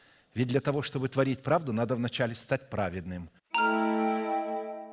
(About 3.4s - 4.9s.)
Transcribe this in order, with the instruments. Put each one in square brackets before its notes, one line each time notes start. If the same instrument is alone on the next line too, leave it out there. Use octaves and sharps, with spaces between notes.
[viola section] A3 E4 [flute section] A4 D#5 G5 [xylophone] A#5 F6